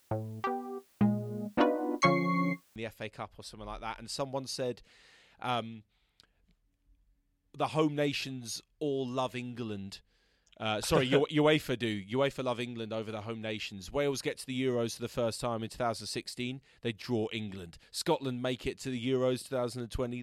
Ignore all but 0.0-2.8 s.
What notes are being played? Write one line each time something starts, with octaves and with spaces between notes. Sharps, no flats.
A2
B3 G4
A#2 G#3
B3 D4 D#4 F4 F#4 B4
D3 F3 C#4 C#6 C7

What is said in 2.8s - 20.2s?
the FA Cup or something like that. And someone said, um, the home nations all love England. Uh, sorry, UEFA do. UEFA love England over the home nations. Wales get to the Euros for the first time in 2016. They draw England. Scotland make it to the Euros 2020.